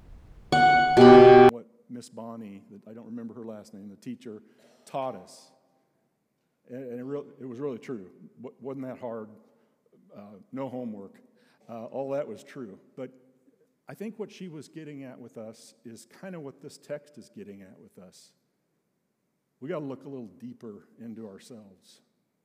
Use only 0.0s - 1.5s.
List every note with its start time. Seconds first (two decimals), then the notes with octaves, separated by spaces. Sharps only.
0.52 F#5
0.97 B2 G4 B5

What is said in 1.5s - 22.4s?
what Miss Bonnie, that I don't remember her last name, the teacher, taught us, and it, real, it was really true. wasn't that hard. Uh, no homework. Uh, all that was true. But I think what she was getting at with us is kind of what this text is getting at with us. We got to look a little deeper into ourselves.